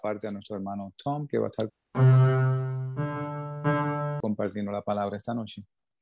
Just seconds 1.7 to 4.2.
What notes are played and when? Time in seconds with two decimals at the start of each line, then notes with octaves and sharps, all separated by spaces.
1.95 C3
2.97 D3
3.65 D3